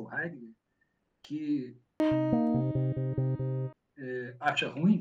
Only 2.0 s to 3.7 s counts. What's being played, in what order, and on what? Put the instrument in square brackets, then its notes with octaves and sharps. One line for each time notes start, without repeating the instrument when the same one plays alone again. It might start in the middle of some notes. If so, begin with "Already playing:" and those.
Already playing: [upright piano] D#4
[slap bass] C3
A#3
C3
C3
C3
C3
C3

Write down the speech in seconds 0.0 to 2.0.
o Heidegger, que